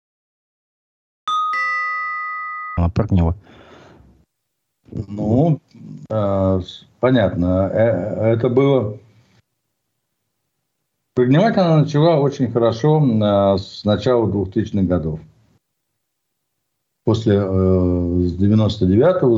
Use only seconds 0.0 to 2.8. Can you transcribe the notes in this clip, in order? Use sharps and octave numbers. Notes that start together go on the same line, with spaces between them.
D#6
B6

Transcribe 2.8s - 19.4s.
она прогнила? Ну, э, понятно. Э, это было... Прогнивать она начала очень хорошо э, с начала 2000-х годов. После, э, с 99-го,